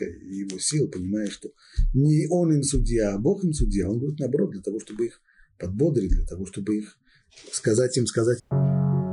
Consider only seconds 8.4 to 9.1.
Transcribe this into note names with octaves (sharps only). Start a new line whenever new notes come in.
F#2 C#3
F#3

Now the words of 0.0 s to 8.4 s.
и его сил, понимая, что не он им судья, а Бог им судья. Он говорит наоборот, для того, чтобы их подбодрить, для того, чтобы их сказать им, сказать